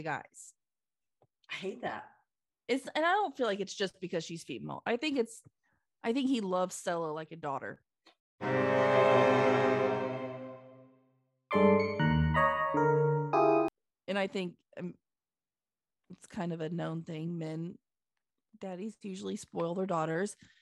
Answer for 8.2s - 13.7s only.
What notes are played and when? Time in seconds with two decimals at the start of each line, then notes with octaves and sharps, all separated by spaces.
8.42 G#2 C3 G3 C5
11.51 G2 G#3 A4 D5 C6 D6
11.80 C#7
12.00 D#2 A#5 F#6
12.34 C#5 D#5 A#5 B5
12.74 D3 A#4
13.33 E4 F4 G4 G#4 D#6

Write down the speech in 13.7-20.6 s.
And I think um, it's kind of a known thing. Men daddies usually spoil their daughters.